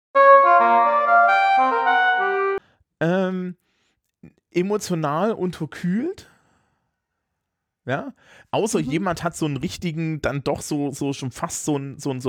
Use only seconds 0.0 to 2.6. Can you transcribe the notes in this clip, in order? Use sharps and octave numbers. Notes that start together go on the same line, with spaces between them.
C#5
F4
A#3
D5
F5
G5
C4
A#4
F#5
G4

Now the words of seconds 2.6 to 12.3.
ähm, emotional unterkühlt. Ja, außer Mhm. jemand hat so einen richtigen, dann doch so, so schon fast so ein, so, so